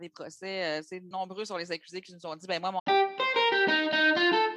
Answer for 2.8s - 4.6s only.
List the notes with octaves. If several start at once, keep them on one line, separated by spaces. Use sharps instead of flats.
G4
C5
A#4
G4
D#4
D#4
F4
A4